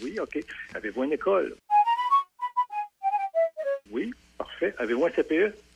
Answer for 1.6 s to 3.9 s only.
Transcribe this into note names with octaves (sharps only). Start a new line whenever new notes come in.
G#5
A#5
B5
C#6
B5
B5
G#5
G5
G#5
G5
E5
D#5
C#5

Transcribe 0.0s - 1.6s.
Oui, OK. Avez-vous une école?